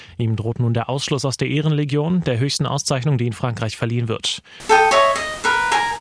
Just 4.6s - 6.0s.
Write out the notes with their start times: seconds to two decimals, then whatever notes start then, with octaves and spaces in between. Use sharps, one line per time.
4.69 A4 G5 D#6
4.91 C#5 D#5 E5
5.16 D#5
5.44 A#4 B4
5.72 A#4 G#5 A#5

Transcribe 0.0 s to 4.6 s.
Ihm droht nun der Ausschluss aus der Ehrenlegion, der höchsten Auszeichnung, die in Frankreich verliehen wird.